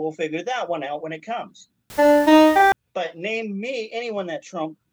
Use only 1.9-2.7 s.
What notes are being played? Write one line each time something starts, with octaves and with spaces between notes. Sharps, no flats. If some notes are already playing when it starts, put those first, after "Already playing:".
D4
D#4
G4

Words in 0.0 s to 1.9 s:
we'll figure that one out when it comes.